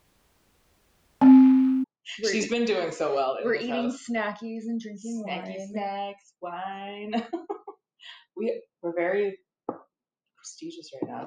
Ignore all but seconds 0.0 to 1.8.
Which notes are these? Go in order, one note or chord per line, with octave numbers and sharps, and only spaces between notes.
C4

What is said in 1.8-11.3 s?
We're, She's been doing so well. we're eating house. snackies and drinking snacky wine. snacks, wine. we we're very prestigious right now.